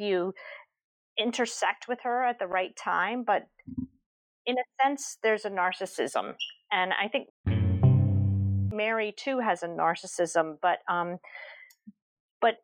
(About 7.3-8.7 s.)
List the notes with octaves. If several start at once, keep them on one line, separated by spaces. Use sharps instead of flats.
F#2 A2
G2 C3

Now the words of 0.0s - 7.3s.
you intersect with her at the right time, but in a sense, there's a narcissism, and I think